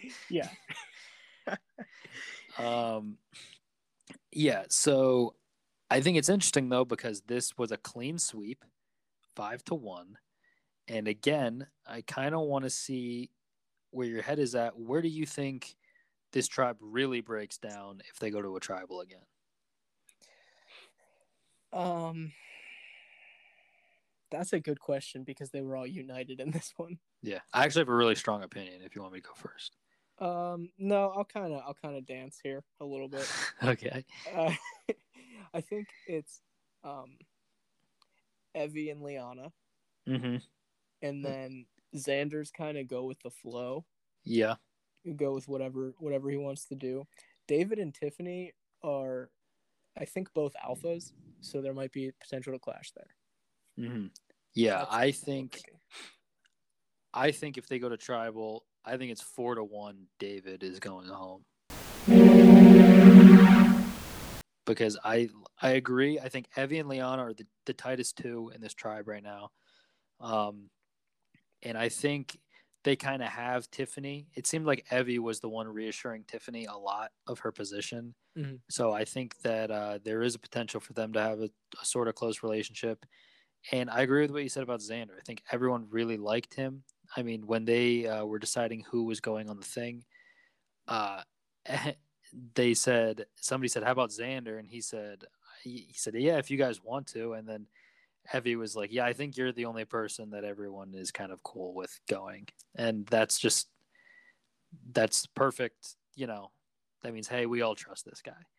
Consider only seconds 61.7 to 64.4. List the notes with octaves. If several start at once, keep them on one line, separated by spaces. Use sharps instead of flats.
F#3 G3 A#3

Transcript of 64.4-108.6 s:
because I I agree. I think Evvie and Liana are the, the tightest two in this tribe right now, um, and I think they kind of have Tiffany. It seemed like Evvie was the one reassuring Tiffany a lot of her position. Mm-hmm. So I think that uh, there is a potential for them to have a, a, sort of close relationship. And I agree with what you said about Xander. I think everyone really liked him. I mean, when they uh, were deciding who was going on the thing, uh, they said somebody said, "How about Xander?" And he said, "He said, yeah, if you guys want to." And then Evvie was like, "Yeah, I think you're the only person that everyone is kind of cool with going," and that's just that's perfect. You know, that means hey, we all trust this guy.